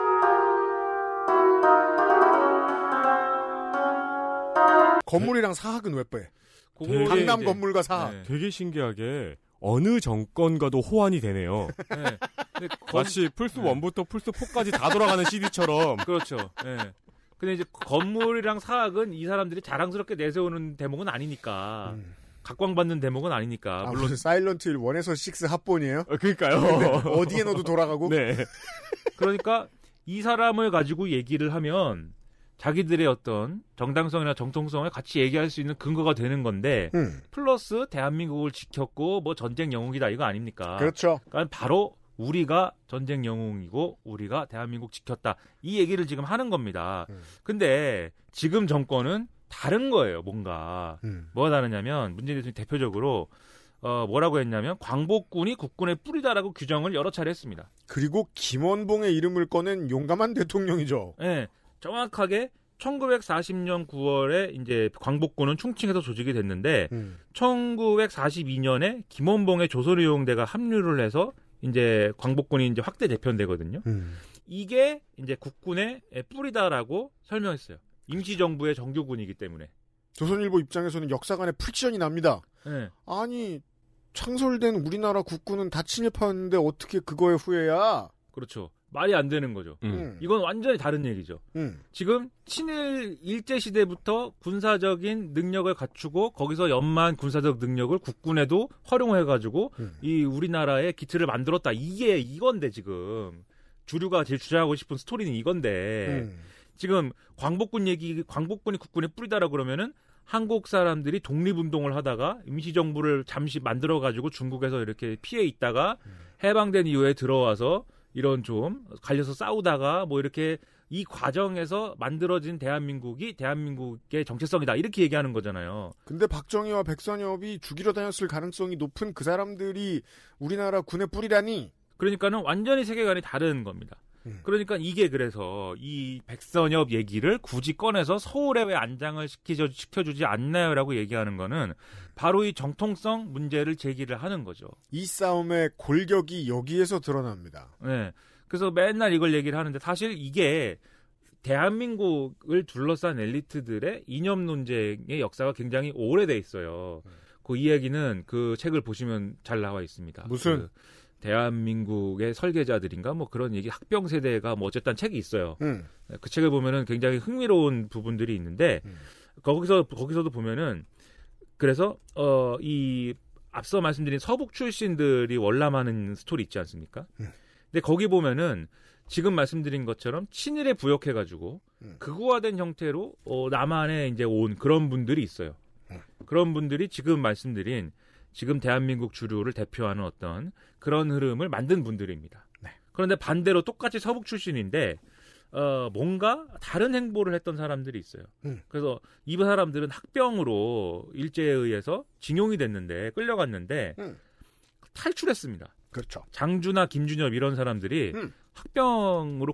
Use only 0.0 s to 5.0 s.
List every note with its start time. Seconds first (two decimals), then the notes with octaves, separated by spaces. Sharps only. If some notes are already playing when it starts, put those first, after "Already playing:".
Already playing: F#4 G#4 A#4
0.22 F4 G4
1.28 E4 F#4
1.63 D#4 F4
1.98 F4 G4
2.10 F#4 G#4
2.21 E4 F#4
2.33 C#4
2.68 C#4
2.92 C4
3.03 C4
3.73 C#4
4.55 D#4 F4
4.68 D#4 F4
4.79 E4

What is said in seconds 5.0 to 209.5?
건물이랑 사학은 왜 빼? 되게 강남 건물과 사학. 네. 되게 신기하게 어느 정권과도 호환이 되네요. 네. 근데 건- 마치 플스 1부터 플스 4까지 다 돌아가는 CD처럼 그렇죠. 예. 근데 이제 건물이랑 사학은 이 사람들이 자랑스럽게 내세우는 대목은 아니니까 음. 각광받는 대목은 아니니까 아, 물론 사일런트 1 1에서 6 합본이에요? 어, 그러니까요. 어디에 넣어도 돌아가고? 네. 그러니까 이 사람을 가지고 얘기를 하면 자기들의 어떤 정당성이나 정통성을 같이 얘기할 수 있는 근거가 되는 건데 음, 플러스 대한민국을 지켰고 뭐 전쟁 영웅이다 이거 아닙니까? 그렇죠. 그러니까 바로 우리가 전쟁 영웅이고 우리가 대한민국 지켰다 이 얘기를 지금 하는 겁니다. 음. 근데 지금 정권은 다른 거예요 뭔가 음. 뭐가 다르냐면 문재인 대통령이 대표적으로 어 뭐라고 했냐면 광복군이 국군의 뿌리다라고 규정을 여러 차례 했습니다. 그리고 김원봉의 이름을 꺼낸 용감한 대통령이죠. 예, 정확하게 1940년 9월에 이제 광복군은 충칭에서 조직이 됐는데 음. 1942년에 김원봉의 조선의용대가 합류를 해서 이제 광복군이 이제 확대 재편되거든요. 음. 이게 이제 국군의 뿌리다라고 설명했어요. 임시정부의 정규군이기 때문에. 조선일보 입장에서는 역사관에 friction이 납니다. 예. 아니 창설된 우리나라 국군은 다 친일파인데 어떻게 그거에 후예야? 그렇죠. 말이 안 되는 거죠. 음. 음. 이건 완전히 다른 얘기죠. 음. 지금 친일 일제 시대부터 군사적인 능력을 갖추고 거기서 연마한 군사적 능력을 국군에도 활용해 가지고 음. 이 우리나라의 기틀을 만들었다. 이게 이건데 지금 주류가 제일 주장하고 싶은 스토리는 이건데 음. 지금 광복군 얘기 광복군이 국군에 뿌리다라 그러면은 한국 사람들이 독립운동을 하다가 임시정부를 잠시 만들어 가지고 중국에서 이렇게 피해 있다가 해방된 이후에 들어와서 이런 좀 갈려서 싸우다가 뭐 이렇게 이 과정에서 만들어진 대한민국이 대한민국의 정체성이다 이렇게 얘기하는 거잖아요. 근데 박정희와 백선엽이 죽이러 다녔을 가능성이 높은 그 사람들이 우리나라 군의 뿌리라니. 그러니까는 완전히 세계관이 다른 겁니다. 음. 그러니까 이게 그래서 이 백선엽 얘기를 굳이 꺼내서 서울에 왜 안장을 시키죠, 시켜주지 않나요라고 얘기하는 거는 바로 이 정통성 문제를 제기를 하는 거죠. 이 싸움의 골격이 여기에서 드러납니다. 네. 그래서 맨날 이걸 얘기를 하는데 사실 이게 대한민국을 둘러싼 엘리트들의 이념 논쟁의 역사가 굉장히 오래돼 있어요. 그 이야기는 그 책을 보시면 잘 나와 있습니다. 무슨? 그 대한민국의 설계자들인가 뭐 그런 얘기 학병 세대가 뭐 어쨌든 책이 있어요. 음. 그 책을 보면은 굉장히 흥미로운 부분들이 있는데 음. 거기서 거기서도 보면은 그래서 어이 앞서 말씀드린 서북 출신들이 월남하는 스토리 있지 않습니까? 음. 근데 거기 보면은 지금 말씀드린 것처럼 친일에 부역해가지고 음. 극우화된 형태로 어 남한에 이제 온 그런 분들이 있어요. 음. 그런 분들이 지금 말씀드린 지금 대한민국 주류를 대표하는 어떤 그런 흐름을 만든 분들입니다. 네. 그런데 반대로 똑같이 서북 출신인데 어 뭔가 다른 행보를 했던 사람들이 있어요. 음. 그래서 이 사람들은 학병으로 일제에 의해서 징용이 됐는데 끌려갔는데 음. 탈출했습니다. 그렇죠. 장주나 김준엽 이런 사람들이 음. 학병으로